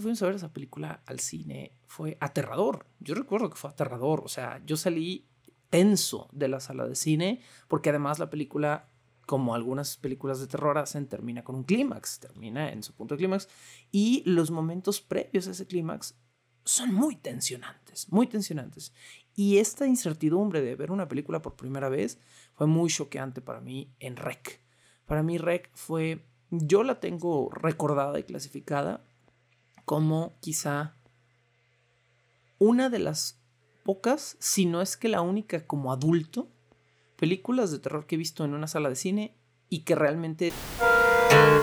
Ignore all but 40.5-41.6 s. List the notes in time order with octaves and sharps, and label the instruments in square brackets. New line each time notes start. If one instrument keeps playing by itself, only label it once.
[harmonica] A#4 B4 F5
[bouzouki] D3 G#3 F#4